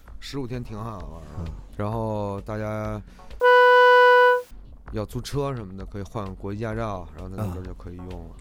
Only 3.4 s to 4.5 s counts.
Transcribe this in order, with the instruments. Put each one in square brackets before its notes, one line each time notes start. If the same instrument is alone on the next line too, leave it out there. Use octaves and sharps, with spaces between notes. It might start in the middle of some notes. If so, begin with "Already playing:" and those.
[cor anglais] B4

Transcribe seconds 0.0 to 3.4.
十五天挺好玩的。然后大家